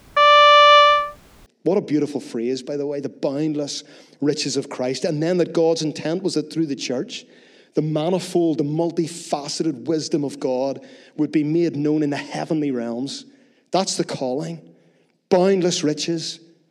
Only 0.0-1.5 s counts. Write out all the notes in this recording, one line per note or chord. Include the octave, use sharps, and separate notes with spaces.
D5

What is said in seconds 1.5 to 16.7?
What a beautiful phrase, by the way, the boundless riches of Christ. And then that God's intent was that through the church, the manifold, the multifaceted wisdom of God would be made known in the heavenly realms. That's the calling. Boundless riches,